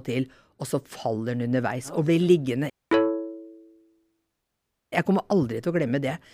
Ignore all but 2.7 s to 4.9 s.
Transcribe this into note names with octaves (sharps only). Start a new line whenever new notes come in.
E4 A4 C#5